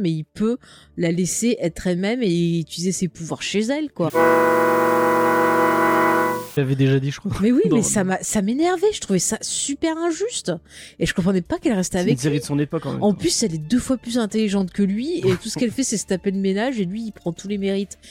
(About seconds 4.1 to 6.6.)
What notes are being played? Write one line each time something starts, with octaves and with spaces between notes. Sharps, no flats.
A#2 E3 G#3 F#4 B4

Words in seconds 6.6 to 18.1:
l'avais déjà dit, je crois. Mais oui, mais ça m'a ça m'énervait, je trouvais ça super injuste et je comprenais pas qu'elle C'est une avec série lui. de son époque en même En plus, elle est deux fois plus intelligente que lui et tout ce qu'elle fait, c'est se taper le ménage et lui, il prend tous les mérites.